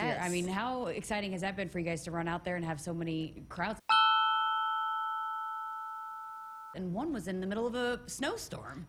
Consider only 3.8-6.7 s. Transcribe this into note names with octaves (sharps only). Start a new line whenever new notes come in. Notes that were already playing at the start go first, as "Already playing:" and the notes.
A5 E6 F#6 G7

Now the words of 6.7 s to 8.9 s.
And one was in the middle of a snowstorm.